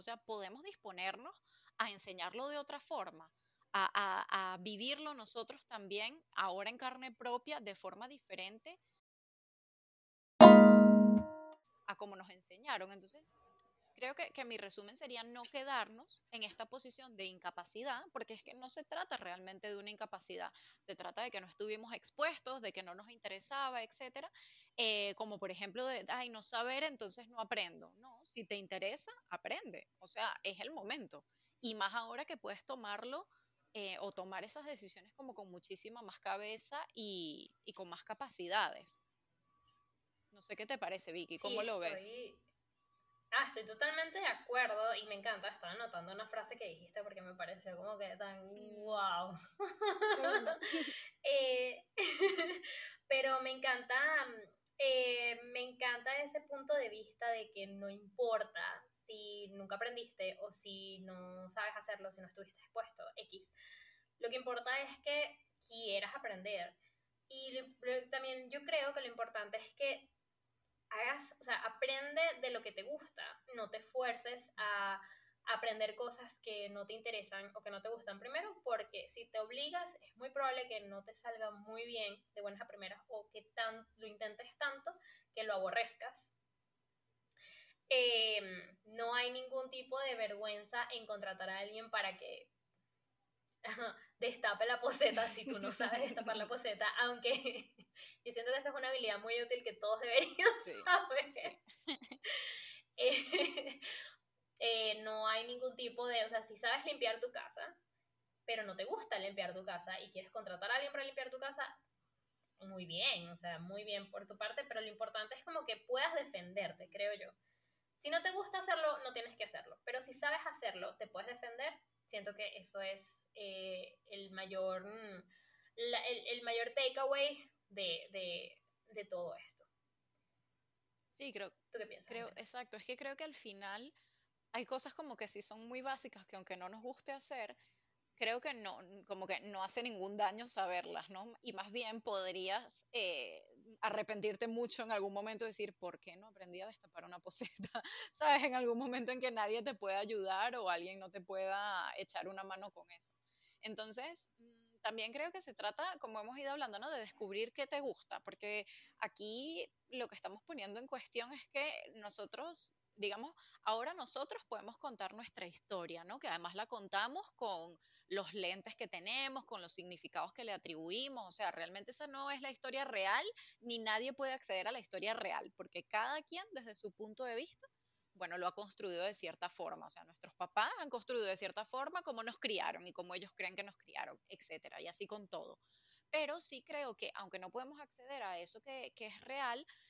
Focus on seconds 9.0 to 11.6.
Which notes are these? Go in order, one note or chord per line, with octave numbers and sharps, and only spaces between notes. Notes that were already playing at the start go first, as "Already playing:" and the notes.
G#3 A#3 D#4 F4 B5